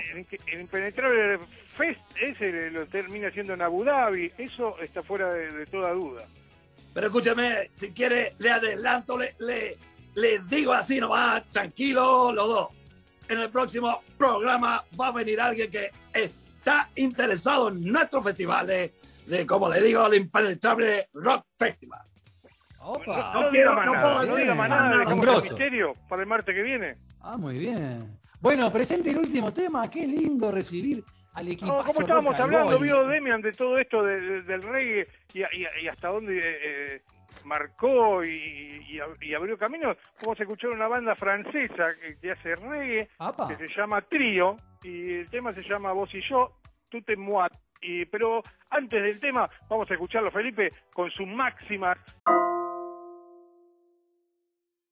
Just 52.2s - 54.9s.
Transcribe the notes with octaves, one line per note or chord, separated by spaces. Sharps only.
F4 C5 E5 F5 C6 D#6